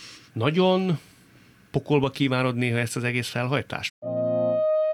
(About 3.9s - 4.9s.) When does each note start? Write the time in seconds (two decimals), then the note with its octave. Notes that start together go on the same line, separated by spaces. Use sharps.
4.03 A#2 F3 C4 D#5